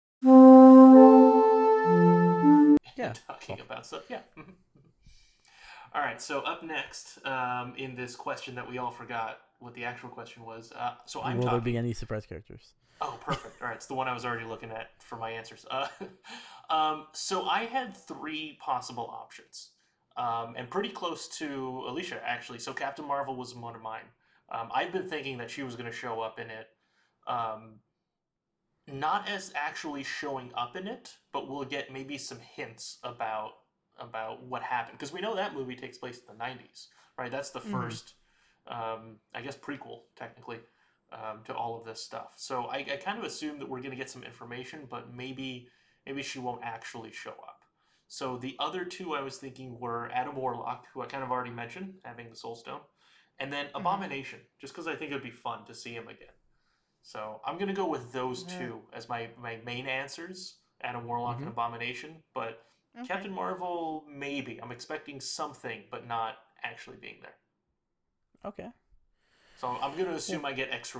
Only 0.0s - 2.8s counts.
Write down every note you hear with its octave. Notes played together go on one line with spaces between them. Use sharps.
C4
A4
F3
D4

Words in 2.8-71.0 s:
Yeah. talking about stuff. Yeah. All right. So up next, um, in this question that we all forgot what the actual question was. Uh, so I'm Will there talking. be any surprise characters? Oh, perfect. All right, it's the one I was already looking at for my answers. Uh, um, so I had three possible options, um, and pretty close to Alicia actually. So Captain Marvel was one of mine. Um, I've been thinking that she was going to show up in it, um, not as actually showing up in it, but we'll get maybe some hints about about what happened because we know that movie takes place in the '90s, right? That's the first, um, I guess, prequel technically um, to all of this stuff. So I, I kind of assume that we're going to get some information, but maybe maybe she won't actually show up. So the other two I was thinking were Adam Warlock, who I kind of already mentioned, having the Soul Stone, and then Abomination, just because I think it'd be fun to see him again. So I'm going to go with those two as my, my main answers Adam Warlock and Abomination, but Captain Marvel, maybe. I'm expecting something, but not actually being there. Okay. So I'm going to assume I get extra